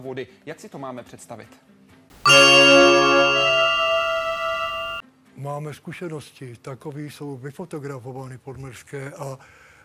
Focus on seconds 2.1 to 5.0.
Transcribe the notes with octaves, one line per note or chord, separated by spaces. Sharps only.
C#3 F4 C#5 D6 F6 F7
E5